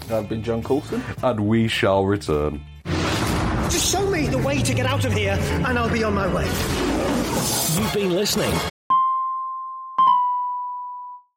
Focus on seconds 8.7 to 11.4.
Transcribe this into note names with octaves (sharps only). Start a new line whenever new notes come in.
C6
C6
B5